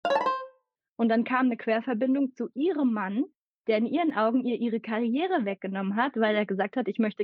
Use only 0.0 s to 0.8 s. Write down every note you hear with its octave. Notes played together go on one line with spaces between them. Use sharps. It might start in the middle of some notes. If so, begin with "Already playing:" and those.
F5
C#5
A5
B5
C5